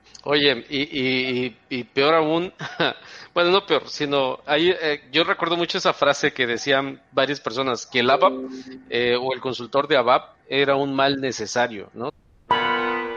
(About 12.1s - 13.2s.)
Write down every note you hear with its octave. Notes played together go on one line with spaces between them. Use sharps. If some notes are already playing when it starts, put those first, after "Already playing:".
A#2 B3 B5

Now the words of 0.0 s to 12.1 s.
Oye, y, y, y, peor aún, bueno, no peor, sino ahí, eh, yo recuerdo mucho esa frase que decían varias personas, que el ABAP eh, o el consultor de ABAP era un mal necesario, ¿no?